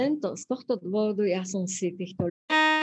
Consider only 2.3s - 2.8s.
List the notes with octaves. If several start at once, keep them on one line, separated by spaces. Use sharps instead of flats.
D#4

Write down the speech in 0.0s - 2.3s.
Tento, z tohto dôvodu ja som si týchto